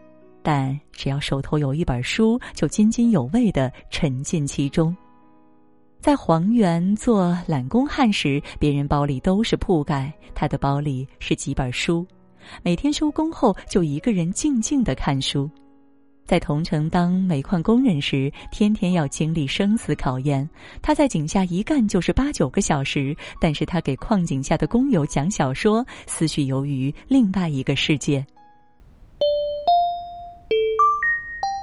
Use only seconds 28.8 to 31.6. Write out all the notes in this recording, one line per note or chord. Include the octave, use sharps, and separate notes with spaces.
D5
F5
A4
D6
A#6
G5